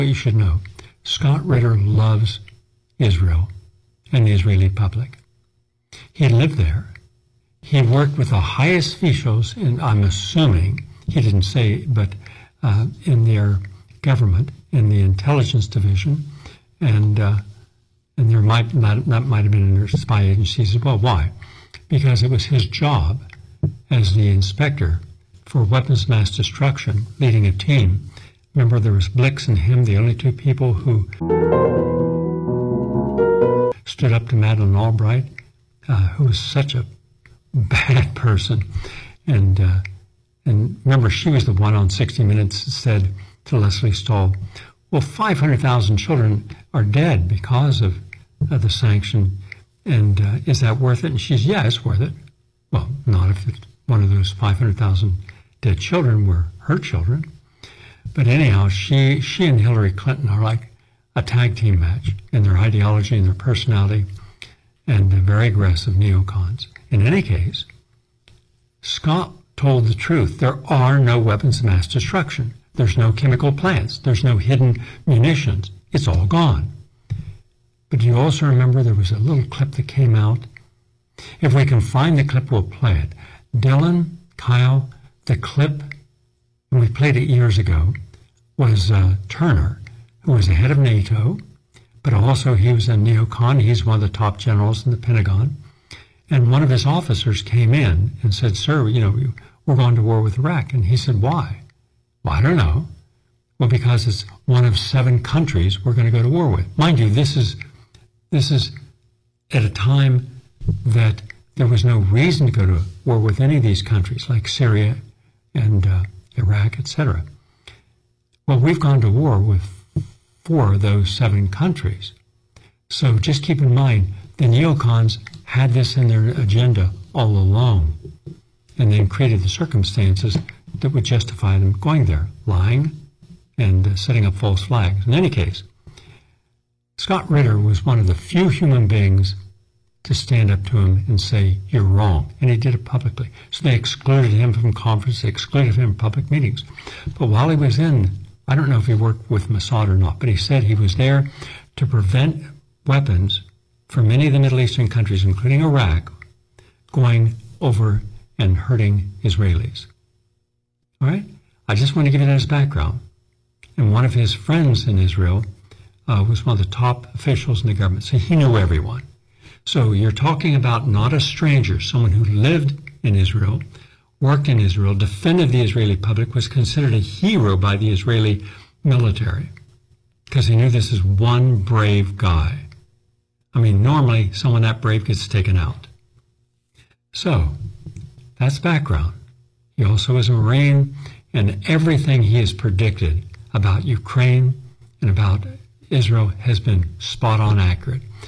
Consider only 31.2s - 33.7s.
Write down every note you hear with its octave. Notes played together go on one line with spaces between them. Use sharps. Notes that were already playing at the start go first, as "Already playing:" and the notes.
Already playing: E2
F#3 A4
A#4
B2 C5
C5
E2 B4
E2
F#3
B2
C#2
C#2
F#3 A#4
B2 B4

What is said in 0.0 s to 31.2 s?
what you should know Scott Ritter loves Israel and the Israeli public. He lived there. He worked with the highest officials, and I'm assuming, he didn't say, but uh, in their government, in the intelligence division, and uh, and there might not, that might have been their spy agencies as well. Why? Because it was his job as the inspector for weapons mass destruction, leading a team Remember, there was Blix and him, the only two people who